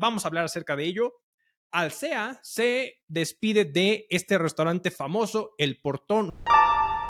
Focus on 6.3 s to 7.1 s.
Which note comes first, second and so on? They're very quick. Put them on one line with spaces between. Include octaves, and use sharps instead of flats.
A#5 D6 A5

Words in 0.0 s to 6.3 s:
Vamos a hablar acerca de ello. Alsea se despide de este restaurante famoso, El Portón.